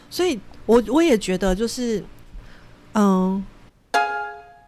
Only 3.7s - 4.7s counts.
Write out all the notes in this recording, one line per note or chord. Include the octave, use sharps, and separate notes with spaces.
G#4 F5 G#5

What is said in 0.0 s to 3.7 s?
所以我我也觉得就是，嗯，